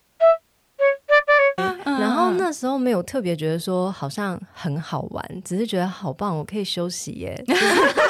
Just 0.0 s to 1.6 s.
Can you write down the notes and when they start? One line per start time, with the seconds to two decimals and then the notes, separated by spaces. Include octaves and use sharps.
0.20 E5
0.79 C#5
1.09 D5
1.27 D5
1.38 C#5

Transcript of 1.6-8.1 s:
然后那时候没有特别觉得说好像很好玩，只是觉得好棒，我可以休息耶。